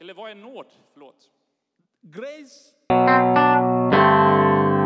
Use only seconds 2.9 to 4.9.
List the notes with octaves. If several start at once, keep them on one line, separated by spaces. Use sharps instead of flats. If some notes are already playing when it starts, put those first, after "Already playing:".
Already playing: B2 F#3
C4
D4
G2 D3 A3 C4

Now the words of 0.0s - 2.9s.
Eller vad är nåd? Förlåt. Grace